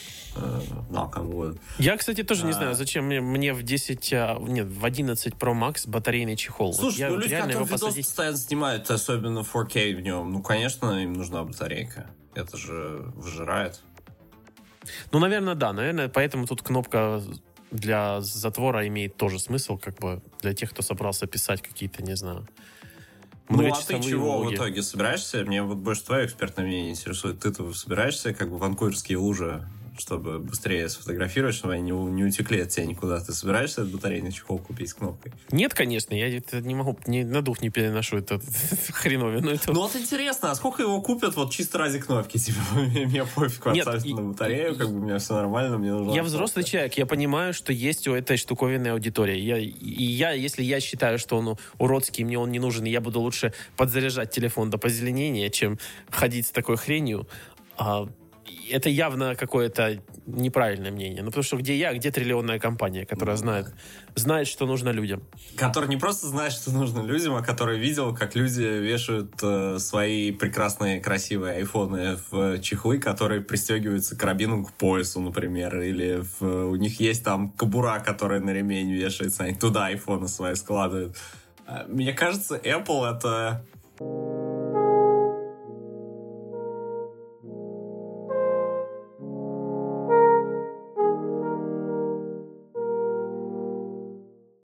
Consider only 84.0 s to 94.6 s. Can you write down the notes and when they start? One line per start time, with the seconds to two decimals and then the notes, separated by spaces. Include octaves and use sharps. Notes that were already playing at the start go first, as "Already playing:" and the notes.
Already playing: C3 D#3 G#3
84.75 G#4
85.65 A#2 G#3
86.54 A#4
87.42 A#2 F3 G#3
88.30 C5
89.19 C#3 F3 G#3
90.08 A#4
90.97 D#3 G3 A#3 G#4
91.43 A#4
91.87 A#4
92.75 A#2 G3 A#3 A#4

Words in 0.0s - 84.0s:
Э, knock on wood. Я, кстати, тоже не А. знаю, зачем мне, мне в 10, а, нет, в 11 Pro Max батарейный чехол. Слушай, я ну люди, которые посадить- постоянно снимают, особенно 4K в нем, ну, конечно, им нужна батарейка. Это же выжирает. Ну, наверное, да. Наверное, поэтому тут кнопка для затвора имеет тоже смысл, как бы для тех, кто собрался писать какие-то, не знаю, Ну, а ты чего влоги. в итоге собираешься? Мне вот больше твое экспертное мнение интересует. Ты-то собираешься как бы ванкуверские лужи, чтобы быстрее сфотографировать, чтобы они не, не утекли от тебя никуда. Ты собираешься этот батарейный чехол купить с кнопкой? Нет, конечно, я это не могу, не, на дух не переношу это хреновину. Это... Ну вот интересно, а сколько его купят вот чисто ради кнопки? Типа, мне, пофиг и- на батарею, как бы у меня все нормально, мне нужно... Я взрослый человек, я понимаю, что есть у этой штуковины аудитория. Я, и я, если я считаю, что он уродский, мне он не нужен, и я буду лучше подзаряжать телефон до позеленения, чем ходить с такой хренью, а, это явно какое-то неправильное мнение. Ну, потому что где я, где триллионная компания, которая знает, знает, что нужно людям. Который не просто знает, что нужно людям, а который видел, как люди вешают э, свои прекрасные, красивые айфоны в чехлы, которые пристегиваются карабином к поясу, например, или в- у них есть там кобура, которая на ремень вешается, они туда айфоны свои складывают. А, Мне кажется, Apple это